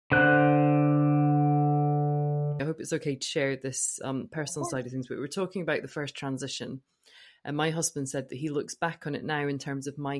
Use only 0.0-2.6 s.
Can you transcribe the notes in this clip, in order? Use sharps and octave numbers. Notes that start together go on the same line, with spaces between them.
D3 C5 F#6